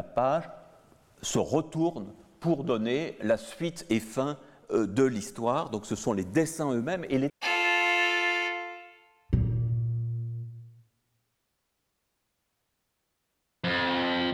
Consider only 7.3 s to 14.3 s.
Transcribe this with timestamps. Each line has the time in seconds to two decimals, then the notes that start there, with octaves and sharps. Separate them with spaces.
7.42 F4 A4
9.33 A#2
13.64 F2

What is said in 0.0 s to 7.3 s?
page se retourne pour donner la suite et fin euh, de l'histoire. Donc ce sont les dessins eux-mêmes et les